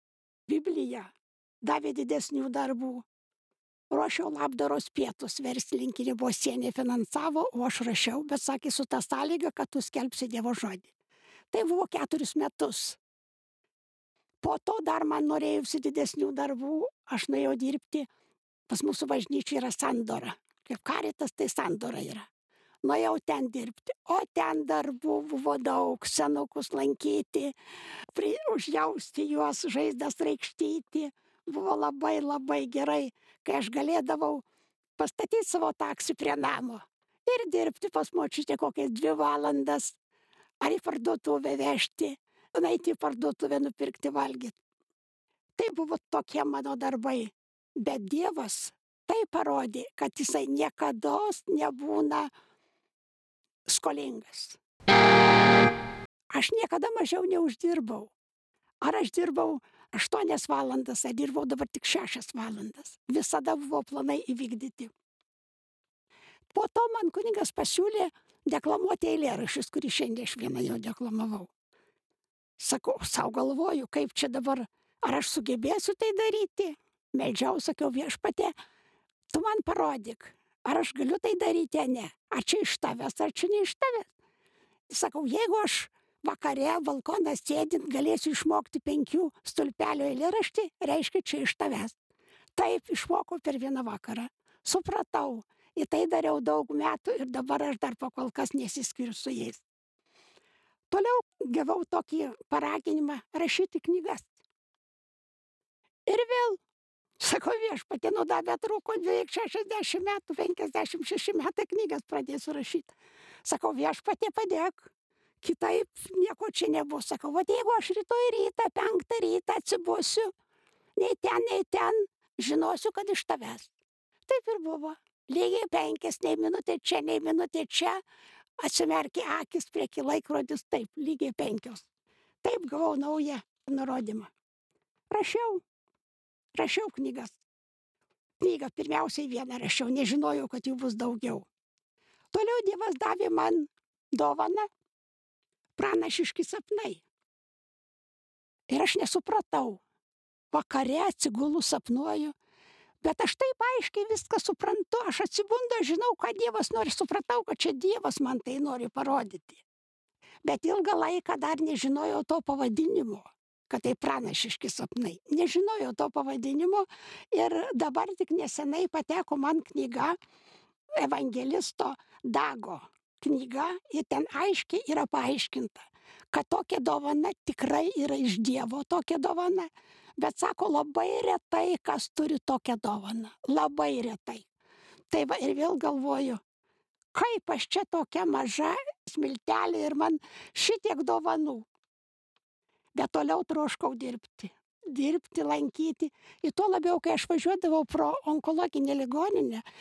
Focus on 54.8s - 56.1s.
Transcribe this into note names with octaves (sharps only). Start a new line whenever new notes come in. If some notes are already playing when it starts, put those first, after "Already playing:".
A#2 G3 A#3 G#4 G5